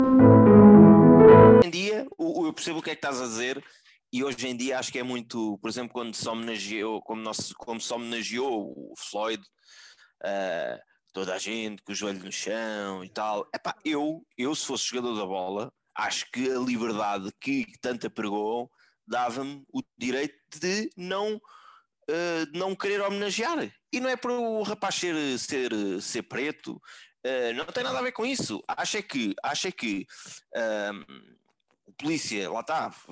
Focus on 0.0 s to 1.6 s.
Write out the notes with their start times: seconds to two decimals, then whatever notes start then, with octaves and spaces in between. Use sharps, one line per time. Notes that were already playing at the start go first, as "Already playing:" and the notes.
Already playing: C4
0.19 A2 B4
0.46 G#3
0.74 E3
1.01 B3
1.19 A4
1.28 A2 B4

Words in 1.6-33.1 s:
em dia, eu percebo o que é que estás a dizer, e hoje em dia acho que é muito, por exemplo, quando se homenageou, como, nosso, como se homenageou o Floyd. Uh, toda a gente com o joelho no chão e tal. Epá, eu, eu, se fosse jogador da bola, acho que a liberdade que tanto apregou dava-me o direito de não, uh, não querer homenagear. E não é para o rapaz ser, ser, ser preto, uh, não tem nada a ver com isso. Acho é que, acho é que uh, o polícia, lá está,